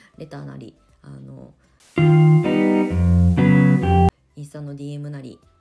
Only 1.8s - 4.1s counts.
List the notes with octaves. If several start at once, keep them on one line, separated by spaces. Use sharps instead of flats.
D#3 F4
G3 B3 D#4
F2
C#3 F#3 B3
F2 G4